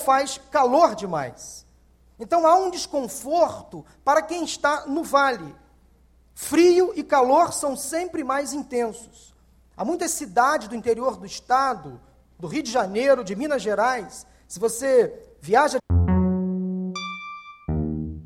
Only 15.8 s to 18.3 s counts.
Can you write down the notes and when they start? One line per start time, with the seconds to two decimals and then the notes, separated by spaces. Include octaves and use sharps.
15.90 F2
16.08 F#3
16.95 D6
17.68 D#2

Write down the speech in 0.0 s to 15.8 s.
faz calor demais. Então há um desconforto para quem está no vale. Frio e calor são sempre mais intensos. Há muitas cidades do interior do estado, do Rio de Janeiro, de Minas Gerais, se você viaja